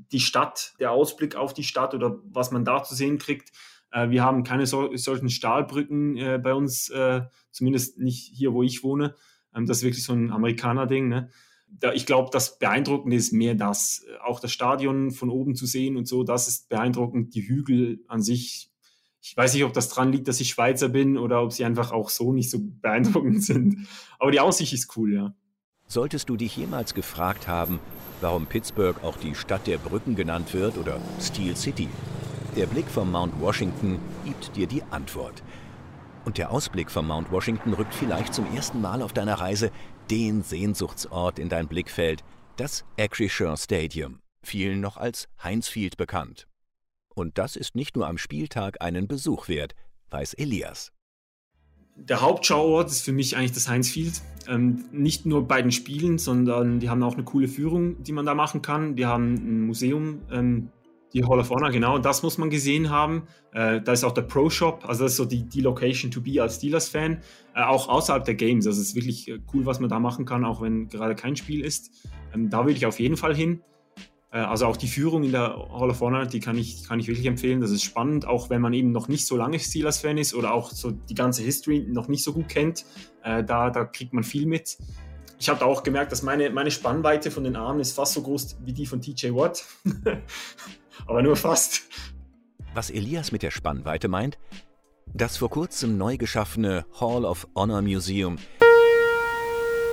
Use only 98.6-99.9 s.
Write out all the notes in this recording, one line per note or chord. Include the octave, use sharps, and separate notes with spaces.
A#4